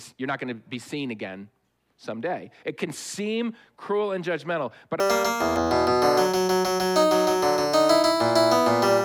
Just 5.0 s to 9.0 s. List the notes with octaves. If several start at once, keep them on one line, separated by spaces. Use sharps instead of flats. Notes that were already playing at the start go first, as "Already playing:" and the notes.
Already playing: G3
A#3
A#3
E2
E2
B2
B2
D3
F#3
F#3
F#3
F#3
F#3
D#4
F#3
F#3
D3
D3
D#4
E4
E4
A#2
E4
B3
A#2
G3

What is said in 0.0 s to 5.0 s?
to be seen again someday. It can seem cruel and judgmental, but